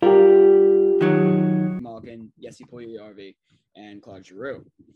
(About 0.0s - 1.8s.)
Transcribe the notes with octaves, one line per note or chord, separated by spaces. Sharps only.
G3 F4 G4 A#4
D#3 F#3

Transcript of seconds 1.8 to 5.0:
Malkin, Jesse Puljujärvi, and Claude Giroux.